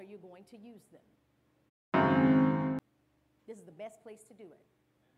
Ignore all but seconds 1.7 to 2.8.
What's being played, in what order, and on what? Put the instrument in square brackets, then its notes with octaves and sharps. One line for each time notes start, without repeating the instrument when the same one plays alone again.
[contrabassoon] G#1 [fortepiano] F#2 C#3 [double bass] C4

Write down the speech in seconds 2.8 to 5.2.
This is the best place to do it.